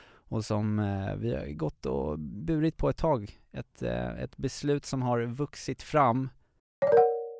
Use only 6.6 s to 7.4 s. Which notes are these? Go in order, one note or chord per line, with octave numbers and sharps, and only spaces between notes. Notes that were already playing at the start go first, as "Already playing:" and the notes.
C#5
D5
A#4
F#5